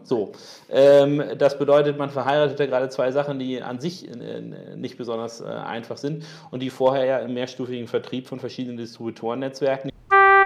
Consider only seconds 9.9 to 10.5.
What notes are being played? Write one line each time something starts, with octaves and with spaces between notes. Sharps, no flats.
G4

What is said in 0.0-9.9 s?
So. Ähm, das bedeutet, man verheiratet ja gerade zwei Sachen, die an sich äh, nicht besonders äh, einfach sind und die vorher ja im mehrstufigen Vertrieb von verschiedenen Distributorennetzwerken